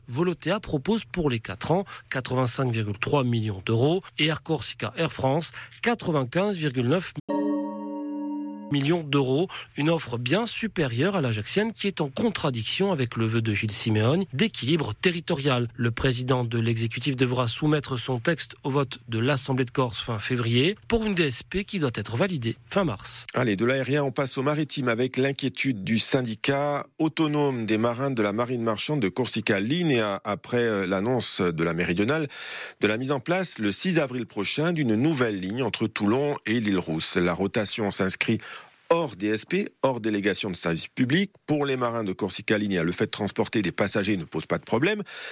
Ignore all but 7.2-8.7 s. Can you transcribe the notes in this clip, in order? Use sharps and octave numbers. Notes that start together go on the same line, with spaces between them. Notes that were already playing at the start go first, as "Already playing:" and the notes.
G#3 D4 C#5 A#5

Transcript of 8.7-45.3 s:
millions d'euros. Une offre bien supérieure à l'Ajaxienne qui est en contradiction avec le vœu de Gilles Siméon d'équilibre territorial. Le président de l'exécutif devra soumettre son texte au vote de l'Assemblée de Corse fin février pour une DSP qui doit être validée fin mars. Allez, de l'aérien, on passe au maritime avec l'inquiétude du syndicat autonome des marins de la marine marchande de Corsica Linea après euh, l'annonce de la méridionale de la mise en place le 6 avril prochain d'une nouvelle ligne entre Toulon et l'île Rousse. La rotation s'inscrit hors DSP, hors délégation de service public. Pour les marins de Corsica Linea, le fait de transporter des passagers ne pose pas de problème.